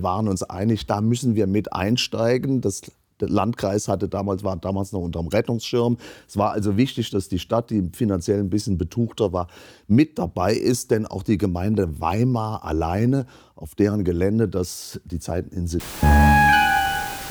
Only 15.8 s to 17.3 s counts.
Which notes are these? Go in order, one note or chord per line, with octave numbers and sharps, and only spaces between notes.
D2 G#5
G5 F#6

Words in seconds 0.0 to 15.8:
waren uns einig, da müssen wir mit einsteigen. Das der Landkreis hatte damals, war damals noch unterm Rettungsschirm. Es war also wichtig, dass die Stadt, die finanziell ein bisschen betuchter war, mit dabei ist, denn auch die Gemeinde Weimar alleine, auf deren Gelände das die Zeiteninsel